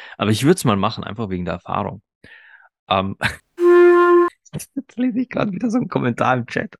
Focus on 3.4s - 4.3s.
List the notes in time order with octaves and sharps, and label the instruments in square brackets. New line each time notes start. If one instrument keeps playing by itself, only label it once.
[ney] F4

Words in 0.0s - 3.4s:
Aber ich würde es mal machen, einfach wegen der Erfahrung. Ähm,